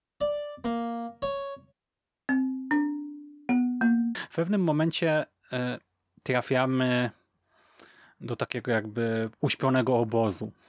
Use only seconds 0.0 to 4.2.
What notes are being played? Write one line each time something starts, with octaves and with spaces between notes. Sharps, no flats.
D5
A#3
C#5
C4
D4
B3
A#3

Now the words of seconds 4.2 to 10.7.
W pewnym momencie trafiamy do takiego jakby uśpionego obozu,